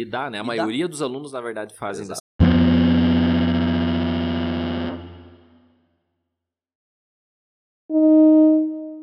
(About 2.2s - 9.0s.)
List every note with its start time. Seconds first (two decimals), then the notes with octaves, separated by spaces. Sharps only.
2.40 F2 F3 A#3 B3
7.91 D#4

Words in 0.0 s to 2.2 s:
E dá, né? A e maioria dá. dos alunos, na verdade, fazem Exato.